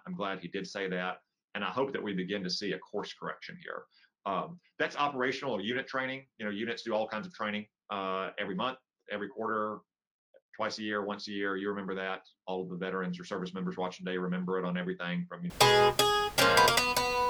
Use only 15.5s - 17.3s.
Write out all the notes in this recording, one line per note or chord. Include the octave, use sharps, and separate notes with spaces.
B2 G#3 G#4
G#4
A#2 F3 G#3 C#4
B3
A#3
B3
B3